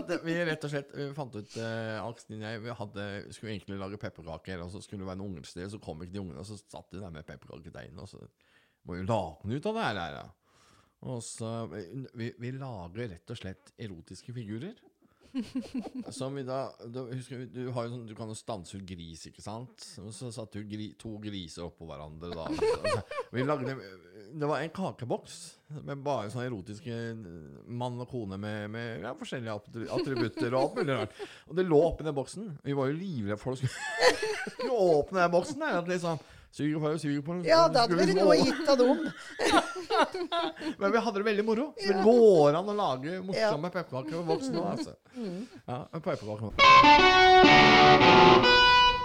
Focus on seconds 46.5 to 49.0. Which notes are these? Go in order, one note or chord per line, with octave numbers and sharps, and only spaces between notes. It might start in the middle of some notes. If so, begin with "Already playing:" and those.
C#5 C6
D4
F#4
D4 F#4
B2 F3
B4